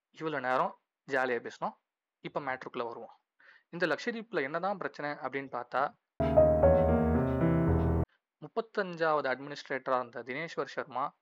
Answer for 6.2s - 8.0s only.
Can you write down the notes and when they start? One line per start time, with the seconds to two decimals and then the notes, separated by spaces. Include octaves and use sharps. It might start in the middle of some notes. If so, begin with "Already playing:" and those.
Already playing: D#2 C#3 E5
6.36 D#2 D#5
6.62 E2 C#5
6.88 A#3
7.15 C3
7.41 E3
7.67 E1